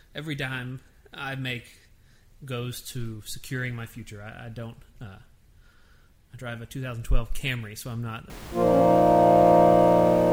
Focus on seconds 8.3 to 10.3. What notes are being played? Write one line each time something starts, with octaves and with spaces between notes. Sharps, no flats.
A#2 F3 A#3 F4
D#4
C#4
D#4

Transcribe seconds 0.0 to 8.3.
every dime I make goes to securing my future. I, I don't. Uh, I drive a 2012 Camry, so I'm not.